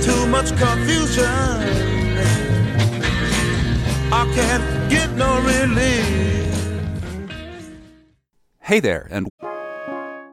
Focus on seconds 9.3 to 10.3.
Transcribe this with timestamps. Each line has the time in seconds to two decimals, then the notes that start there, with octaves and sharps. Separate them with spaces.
9.43 F4 G#4 C#5 D#5
9.88 C#4 F4